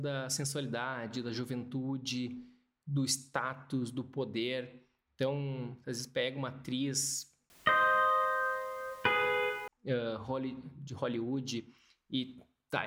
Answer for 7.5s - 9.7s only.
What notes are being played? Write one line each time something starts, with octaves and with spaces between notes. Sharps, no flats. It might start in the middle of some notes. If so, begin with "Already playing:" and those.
C5 D#5
G#4 B4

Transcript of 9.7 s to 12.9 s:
uh, de Hollywood e tá